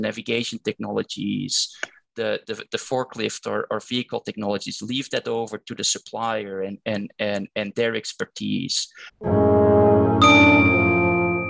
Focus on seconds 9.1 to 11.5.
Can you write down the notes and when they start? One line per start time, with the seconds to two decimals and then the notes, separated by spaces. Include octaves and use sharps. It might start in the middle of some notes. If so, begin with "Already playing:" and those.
9.24 F#2 A2 G#3
10.22 D4 D#6 D7
10.72 F3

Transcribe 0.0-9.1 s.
navigation technologies, the, the, the forklift or, or vehicle technologies, leave that over to the supplier and, and, and, and their expertise